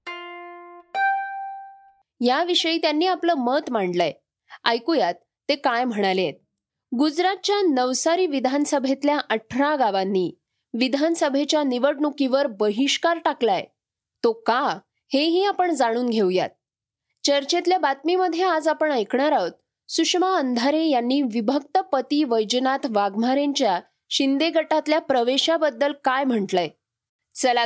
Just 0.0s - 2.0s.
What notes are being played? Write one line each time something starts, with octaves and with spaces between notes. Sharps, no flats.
F4
G5